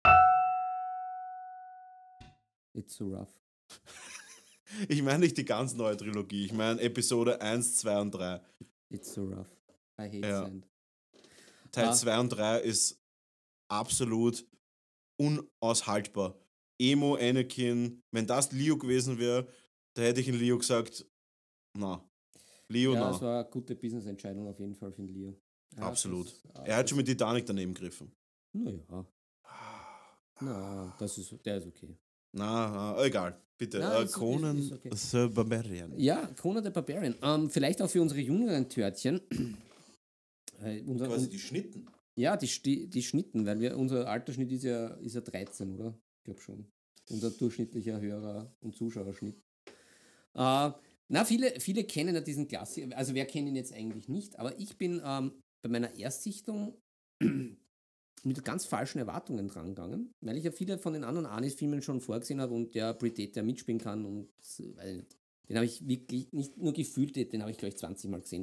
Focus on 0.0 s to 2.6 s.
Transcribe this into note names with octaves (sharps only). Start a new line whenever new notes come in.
F#5 E6 E7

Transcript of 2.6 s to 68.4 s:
It's so rough. ich meine nicht die ganz neue Trilogie, ich meine Episode 1, 2 und 3. It's so rough. I hate Ja. sand. Teil Ah. 2 und 3 ist absolut unaushaltbar. Emo, Anakin, wenn das Leo gewesen wäre, da hätte ich in Leo gesagt, na. Leo, ja, na. das war eine gute Business-Entscheidung auf jeden Fall für den Leo. Ja, Absolut. das- Er hat schon mit Titanic daneben gegriffen. Naja, na, das ist, der ist okay. Na, na egal. Bitte. Na, äh, ist- Conan ist- ist okay. the Barbarian. Ja, Conan the Barbarian. Ähm, vielleicht auch für unsere jüngeren Törtchen. Äh, unser, Quasi die Schnitten. ja, die, Sti- die Schnitten, weil wir, unser Altersschnitt ist ja, ist ja 13, oder? Ich glaube schon. Unser durchschnittlicher Hörer- und Zuschauerschnitt. Äh, na, viele, viele kennen ja diesen Klassiker. Also, wer kennt ihn jetzt eigentlich nicht? Aber ich bin ähm, bei meiner Erstsichtung mit ganz falschen Erwartungen dran gegangen, weil ich ja viele von den anderen Anis-Filmen schon vorgesehen habe und der Predator mitspielen kann und äh, den habe ich wirklich nicht nur gefühlt, den habe ich gleich 20 Mal gesehen.